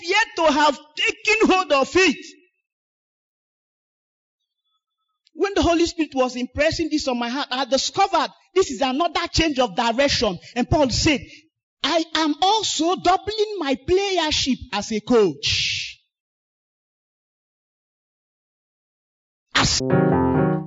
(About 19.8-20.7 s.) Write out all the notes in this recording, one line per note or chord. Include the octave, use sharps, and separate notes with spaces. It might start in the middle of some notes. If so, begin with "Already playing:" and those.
Already playing: C3
D#3 F#3
F2
D#3 F#3